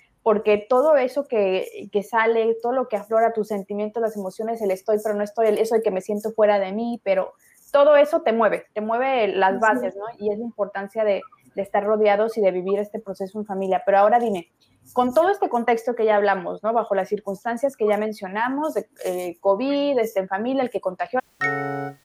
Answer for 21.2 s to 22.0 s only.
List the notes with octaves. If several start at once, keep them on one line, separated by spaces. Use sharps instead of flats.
C#3 A4 F#5 E6 A#6 C#7